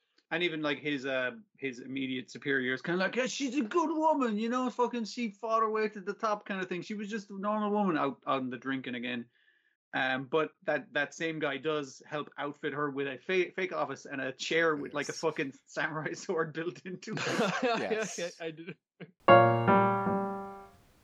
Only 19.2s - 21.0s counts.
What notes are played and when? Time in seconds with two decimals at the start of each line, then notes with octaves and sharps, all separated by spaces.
19.28 A#2 C#5 F5
19.68 G3
20.06 G3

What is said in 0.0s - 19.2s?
And even like his uh his immediate superior is kind of like yeah she's a good woman you know fucking she fought her way to the top kind of thing she was just a normal woman out on the drinking again um but that that same guy does help outfit her with a fake, fake office and a chair with like a fucking samurai sword built into it Yes. yeah, I did.